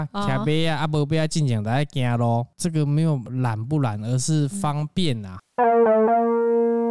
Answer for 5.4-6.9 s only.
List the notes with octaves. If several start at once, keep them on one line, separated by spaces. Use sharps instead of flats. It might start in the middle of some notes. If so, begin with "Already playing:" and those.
B3
A#3
A3
A#3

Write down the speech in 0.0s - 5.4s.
开杯啊，啊，不不要进讲的行咯。这个没有懒不懒，而是方便啊。